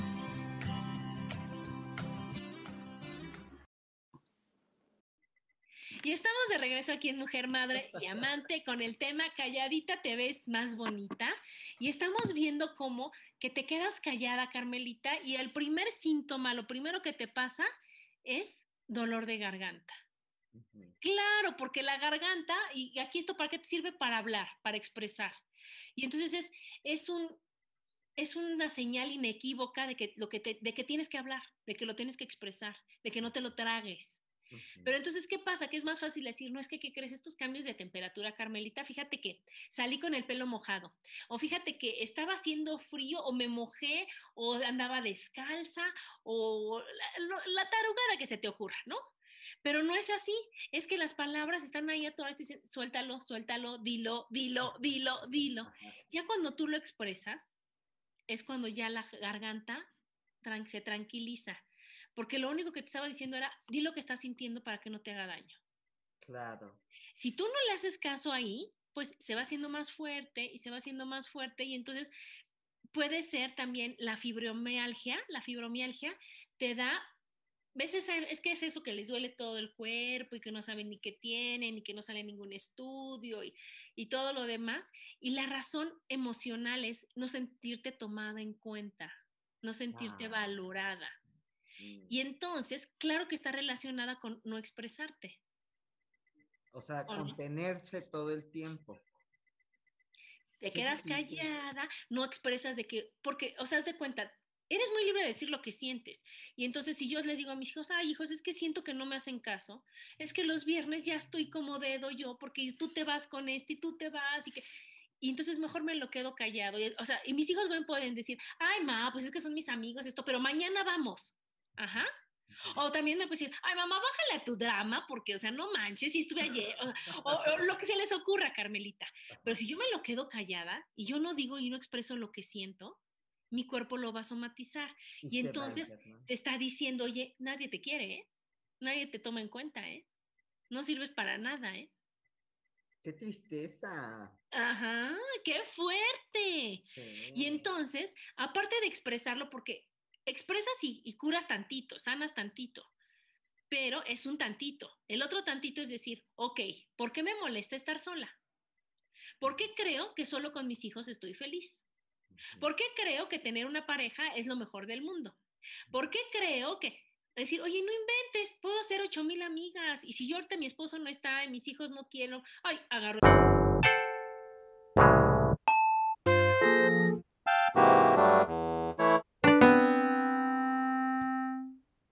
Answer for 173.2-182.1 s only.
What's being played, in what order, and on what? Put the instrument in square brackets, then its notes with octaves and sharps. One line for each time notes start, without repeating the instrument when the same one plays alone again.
[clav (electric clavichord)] G1 F#2 E3 C4 F#5
A4 C5 F#5 G5 A5
C2 A2 C#3 E3 G#3
[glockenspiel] A5
[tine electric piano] G2 [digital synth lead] F4 [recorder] C5
[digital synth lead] F3 [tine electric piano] A#3 G#4 A4 [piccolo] A#6
[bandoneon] F5 G5 A5 E6
G#2 C3 E3 A#3 F#4 G4
G2 F#3 G3 A3 D4
E2
E3 A3 E4 C#5
[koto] D4 D5 [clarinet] B4
[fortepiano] B3 [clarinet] C4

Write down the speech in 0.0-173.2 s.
Y estamos de regreso aquí en Mujer, Madre y Amante con el tema Calladita te ves más bonita. Y estamos viendo cómo que te quedas callada, Carmelita, y el primer síntoma, lo primero que te pasa es dolor de garganta. Claro, porque la garganta, y aquí esto para qué te sirve para hablar, para expresar. Y entonces es, es, un, es una señal inequívoca de que, lo que de que tienes que hablar, de que lo tienes que expresar, de que no te lo tragues. Pero entonces, ¿qué pasa? Que es más fácil decir, no es que, ¿qué crees? Estos cambios de temperatura, Carmelita, fíjate que salí con el pelo mojado, o fíjate que estaba haciendo frío, o me mojé, o andaba descalza, o la, la tarugada que se te ocurra, ¿no? Pero no es así, es que las palabras están ahí a todas, dicen, suéltalo, suéltalo, dilo, dilo, dilo, dilo. Ya cuando tú lo expresas, es cuando ya la garganta se tranquiliza, porque lo único que te estaba diciendo era, di lo que estás sintiendo para que no te haga daño. Claro. Si tú no le haces caso ahí, pues se va haciendo más fuerte y se va haciendo más fuerte y entonces puede ser también la fibromialgia, la fibromialgia te da veces es que es eso que les duele todo el cuerpo y que no saben ni qué tienen y que no sale ningún estudio y, y, todo lo demás. Y la razón emocional es no sentirte tomada en cuenta, no sentirte valorada. Mm. Y entonces, claro que está relacionada con no expresarte. O sea, contenerse todo el tiempo. Te quedas callada, no expresas de que, porque, o sea, haz de cuenta, eres muy libre de decir lo que sientes. Y entonces si yo le digo a mis hijos, ay hijos, es que siento que no me hacen caso, es que los viernes ya estoy como dedo yo porque tú te vas con este y tú te vas y que... y entonces mejor me lo quedo callado. o sea, y mis hijos me pueden decir, ay, ma, pues es que son mis amigos, esto, pero mañana vamos. Ajá. O también me puede decir, ay, mamá, bájale a tu drama, porque, o sea, no manches, si estuve ayer, o, lo que se les ocurra, Carmelita. Pero si yo me lo quedo callada y yo no digo y no expreso lo que siento, mi cuerpo lo va a somatizar. Y, entonces te está diciendo, oye, nadie te quiere, ¿eh? Nadie te toma en cuenta, ¿eh? No sirves para nada, ¿eh? ¡Qué tristeza! Ajá, qué fuerte. Y entonces, aparte de expresarlo, porque expresas y, curas tantito, sanas tantito, pero es un tantito. El otro tantito es decir, ok, ¿por qué me molesta estar sola? ¿Por qué creo que solo con mis hijos estoy feliz? ¿Por qué creo que tener una pareja es lo mejor del mundo? ¿Por qué creo que decir, oye, no inventes, puedo hacer ocho mil amigas. Y si yo ahorita mi esposo no está y mis hijos no quieren, ay, agarro